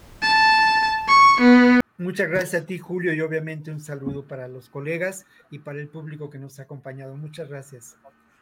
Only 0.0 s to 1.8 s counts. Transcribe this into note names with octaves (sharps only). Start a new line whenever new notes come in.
A5
C#6
B3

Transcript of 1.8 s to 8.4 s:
Muchas gracias a ti, Julio, y obviamente un saludo para los colegas y para el público que nos ha acompañado. Muchas gracias.